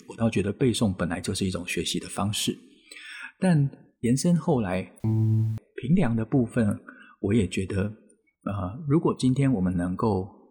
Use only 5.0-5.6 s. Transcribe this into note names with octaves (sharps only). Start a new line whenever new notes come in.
A2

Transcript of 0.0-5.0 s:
我倒觉得背诵本来就是一种学习的方式。但延伸后来